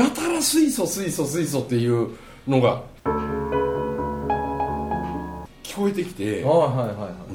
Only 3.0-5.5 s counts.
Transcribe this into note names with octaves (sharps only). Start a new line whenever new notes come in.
D2 A4
C#3
C#3 B4
D2
D2
C#3
G#5
C#3
G#5
D2
F2 G#5
D3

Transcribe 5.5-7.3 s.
聞こえてきてあはいはいはい。